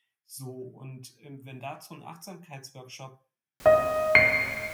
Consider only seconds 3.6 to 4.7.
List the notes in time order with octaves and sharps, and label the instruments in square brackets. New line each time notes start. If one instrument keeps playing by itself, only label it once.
[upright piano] D#5
C7